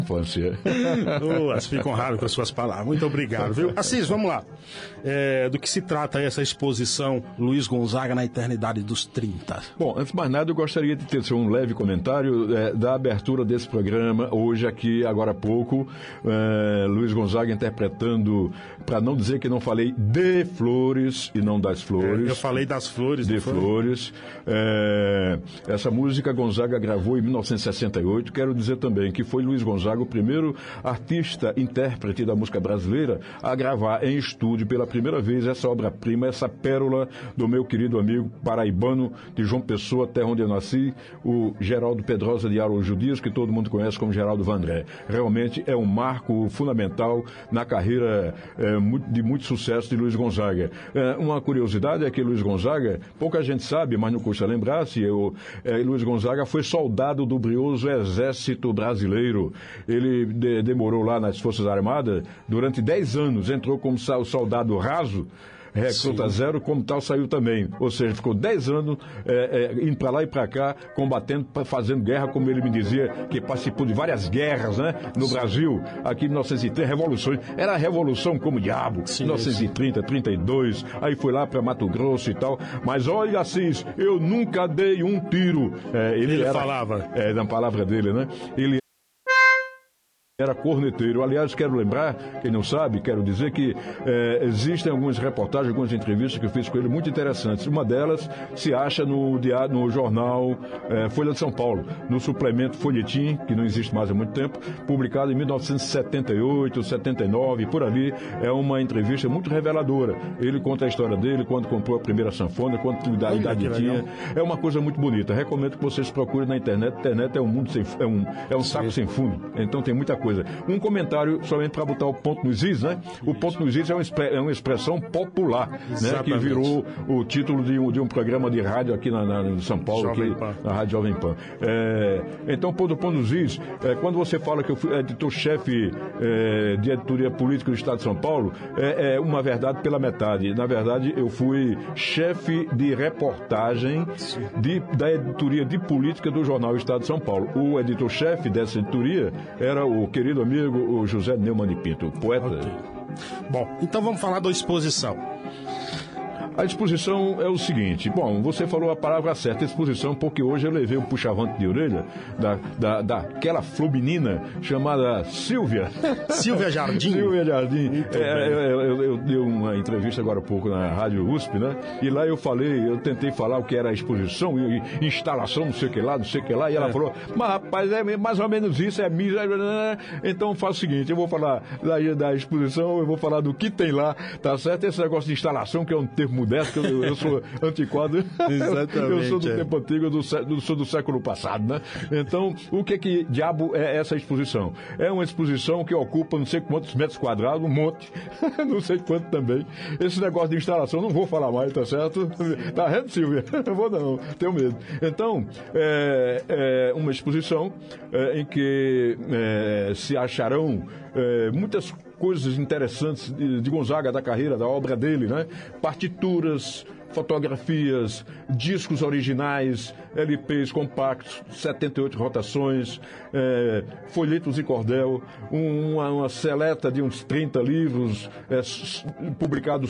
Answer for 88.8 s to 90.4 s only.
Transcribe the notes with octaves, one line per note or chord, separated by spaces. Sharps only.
C5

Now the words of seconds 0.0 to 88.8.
infância. oh, fico honrado com as suas palavras. Muito obrigado, viu? Assis, vamos lá. É, do que se trata essa exposição Luiz Gonzaga na Eternidade dos 30? Bom, antes de mais nada, eu gostaria de ter um leve comentário é, da abertura desse programa, hoje aqui, agora há pouco, é, Luiz Gonzaga interpretando, para não dizer que não falei de flores e não das flores. É, eu falei das flores. De flores. É, essa música Gonzaga gravou em 19 1968. Quero dizer também que foi Luiz Gonzaga o primeiro artista intérprete da música brasileira a gravar em estúdio pela primeira vez essa obra-prima, essa pérola do meu querido amigo paraibano de João Pessoa, terra onde eu nasci, o Geraldo Pedrosa de Araújo Dias, que todo mundo conhece como Geraldo Vandré. Realmente é um marco fundamental na carreira é, de muito sucesso de Luiz Gonzaga. É, uma curiosidade é que Luiz Gonzaga, pouca gente sabe, mas não custa lembrar-se, é, Luiz Gonzaga foi soldado do brioso Exército Brasileiro. Ele de, demorou lá nas Forças Armadas durante 10 anos, entrou como soldado raso recruta Sim. zero, como tal saiu também. Ou seja, ficou 10 anos é, é, indo para lá e para cá, combatendo, fazendo guerra, como ele me dizia, que participou de várias guerras né, no Sim. Brasil, aqui em 1930, revoluções. Era a revolução como diabo, Sim, 1930, 32, aí foi lá para Mato Grosso e tal. Mas olha, Assis, eu nunca dei um tiro. É, ele, ele era, falava. É, na palavra dele, né? Ele